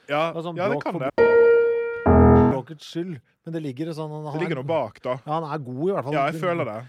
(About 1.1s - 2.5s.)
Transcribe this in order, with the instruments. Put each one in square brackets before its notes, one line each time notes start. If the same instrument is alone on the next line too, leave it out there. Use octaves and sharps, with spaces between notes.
[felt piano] A#4
E1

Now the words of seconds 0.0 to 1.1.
Ja, altså, ja bråk for det.